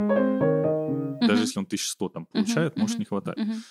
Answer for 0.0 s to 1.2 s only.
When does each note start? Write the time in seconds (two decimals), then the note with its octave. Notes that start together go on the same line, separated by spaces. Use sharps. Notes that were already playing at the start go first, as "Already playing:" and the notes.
Already playing: G#3
0.09 C#5
0.16 C4 C5
0.41 D#3 C#5
0.64 D#3 D#5
0.88 C#3